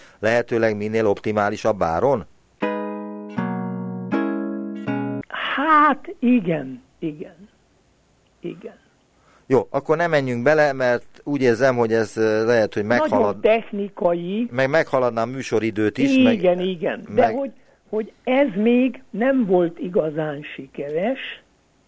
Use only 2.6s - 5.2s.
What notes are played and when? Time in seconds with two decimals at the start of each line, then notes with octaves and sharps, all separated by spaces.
2.62 G#3 D#4 G#4 B4
3.37 B2 F#3 A#3
4.12 G#3 C#4 E4 A#4 C#5
4.87 B2 G#3 C#4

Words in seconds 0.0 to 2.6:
lehetőleg minél optimálisabb áron?